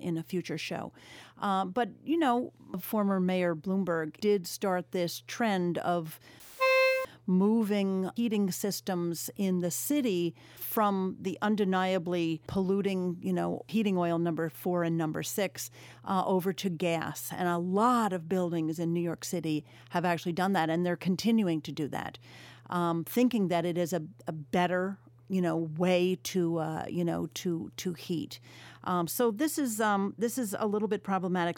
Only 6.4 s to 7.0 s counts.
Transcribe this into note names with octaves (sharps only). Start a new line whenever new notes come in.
C5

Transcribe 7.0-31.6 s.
moving heating systems in the city from the undeniably polluting, you know, heating oil number four and number six uh, over to gas. And a lot of buildings in New York City have actually done that, and they're continuing to do that. um, thinking that it is a, a better you know way to uh, you know to to heat. Um, so this is um, this is a little bit problematic.